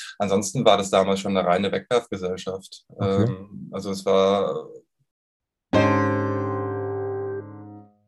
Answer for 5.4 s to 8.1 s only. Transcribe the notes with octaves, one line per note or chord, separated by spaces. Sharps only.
G#2 D3 C#4 G4 C5 D#5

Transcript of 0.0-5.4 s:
ansonsten war das damals schon eine reine Wegwerfgesellschaft. Okay. Ähm, also es war